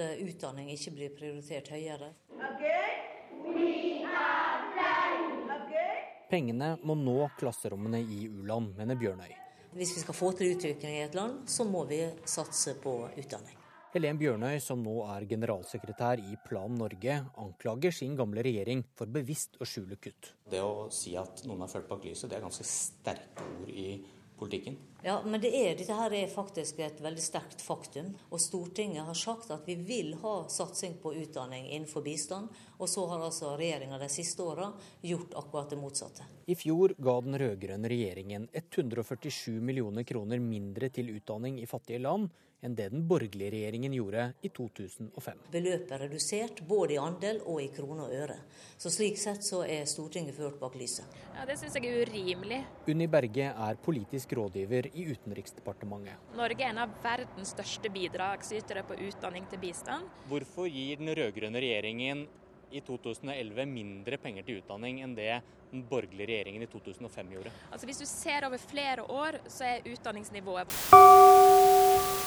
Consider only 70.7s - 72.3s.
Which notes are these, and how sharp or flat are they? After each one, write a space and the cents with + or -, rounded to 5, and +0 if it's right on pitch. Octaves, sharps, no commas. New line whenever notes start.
G4 +0 F#5 +0 D6 -15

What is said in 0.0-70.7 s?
eh, utdanning ikke blir prioritert høyere. Pengene må nå klasserommene i u-land, mener Bjørnøy. Hvis vi skal få til utvikling i et land, så må vi satse på utdanning. Helen Bjørnøy, som nå er generalsekretær i Plan Norge, anklager sin gamle regjering for bevisst å skjule kutt. Det å si at noen har ført bak lyset, det er ganske sterke ord i politikken. Ja, men det er, dette her er faktisk et veldig sterkt faktum. Og Stortinget har sagt at vi vil ha satsing på utdanning innenfor bistand. Og så har altså regjeringa de siste åra gjort akkurat det motsatte. I fjor ga den rød-grønne regjeringen 147 millioner kroner mindre til utdanning i fattige land enn det den borgerlige regjeringen gjorde i 2005. Beløpet er redusert både i andel og i kroner og øre. Så slik sett så er Stortinget ført bak lyset. Ja, Det syns jeg er urimelig. Unni Berge er politisk rådgiver i Utenriksdepartementet. Norge er en av verdens største bidragsytere på utdanning til bistand. Hvorfor gir den rød-grønne regjeringen i 2011 mindre penger til utdanning enn det den borgerlige regjeringen i 2005 gjorde? Altså Hvis du ser over flere år, så er utdanningsnivået